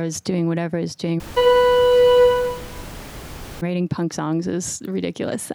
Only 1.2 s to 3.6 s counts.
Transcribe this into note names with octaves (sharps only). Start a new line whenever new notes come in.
B4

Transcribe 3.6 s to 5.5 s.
Writing punk songs is ridiculous.